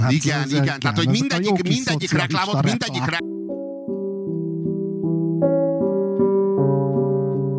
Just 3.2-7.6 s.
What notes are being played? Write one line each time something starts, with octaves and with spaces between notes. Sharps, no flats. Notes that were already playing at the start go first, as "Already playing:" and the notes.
Already playing: G3 E4
C#4
G3
E3
G3
E3
C#4
G3
G3
C#3
G3
C#3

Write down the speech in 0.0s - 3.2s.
Hát igen, igen. Tehát, hogy mindegyik, mindegyik, reklámot, mindegyik reklám.